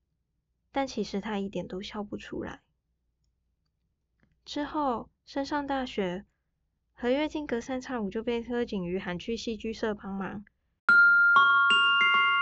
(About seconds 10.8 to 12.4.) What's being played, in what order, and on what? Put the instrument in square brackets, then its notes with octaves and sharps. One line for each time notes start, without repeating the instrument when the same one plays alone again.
[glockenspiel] F6
C#6
F7
C7
C#6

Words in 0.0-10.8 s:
但其实他一点都笑不出来。之后升上大学，何月静隔三差五就被柯景瑜喊去戏剧社帮忙。